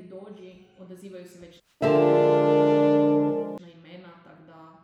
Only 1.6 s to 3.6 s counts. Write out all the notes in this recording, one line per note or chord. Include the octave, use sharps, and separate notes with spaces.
D3 F3 G#3 D4 G4 A#4 E5